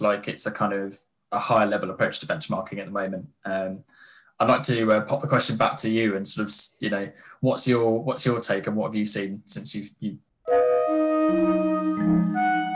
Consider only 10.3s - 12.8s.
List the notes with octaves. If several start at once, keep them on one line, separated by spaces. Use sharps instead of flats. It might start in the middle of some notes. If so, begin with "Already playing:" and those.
B4 D#5 F5
D#4
F#3 E4
F3 G#3
F#5